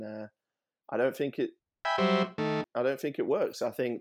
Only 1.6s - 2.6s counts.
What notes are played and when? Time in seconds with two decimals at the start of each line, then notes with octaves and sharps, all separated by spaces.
1.85 E5 G5 G#5 B5
1.98 F#3 G3 C5 E5
2.38 D#3 A3